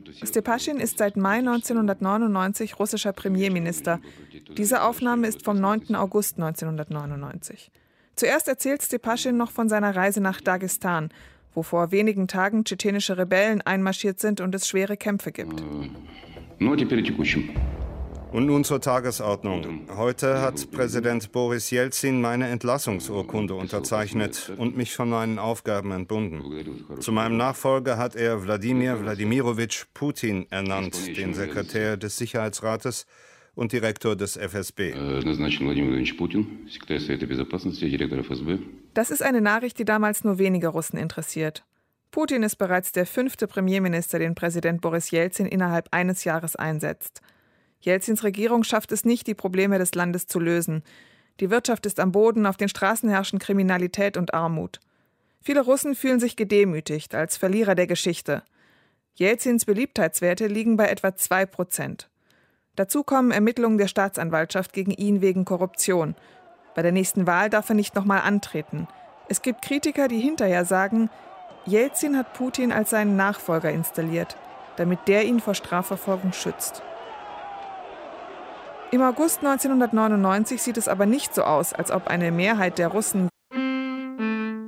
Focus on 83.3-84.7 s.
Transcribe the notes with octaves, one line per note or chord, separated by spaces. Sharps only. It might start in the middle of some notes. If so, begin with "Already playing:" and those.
C4
A3